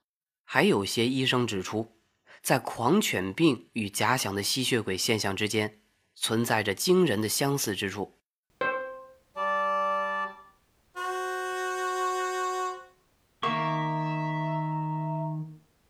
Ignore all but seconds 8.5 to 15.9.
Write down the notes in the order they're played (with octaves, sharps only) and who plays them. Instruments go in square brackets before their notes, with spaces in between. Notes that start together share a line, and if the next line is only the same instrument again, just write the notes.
[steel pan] C5
[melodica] G3 D5 A5
[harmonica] F#4 C5
[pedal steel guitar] D#3 C#6 [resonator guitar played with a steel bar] A#3 [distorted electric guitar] E5 [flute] A#5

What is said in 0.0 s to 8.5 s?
还有些医生指出，在狂犬病与假想的吸血鬼现象之间存在着惊人的相似之处，